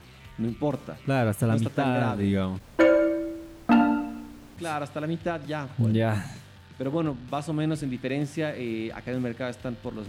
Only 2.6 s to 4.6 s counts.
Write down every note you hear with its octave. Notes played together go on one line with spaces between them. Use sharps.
E4 C5 D5 F6 C#7
A#3 D4 A5 F6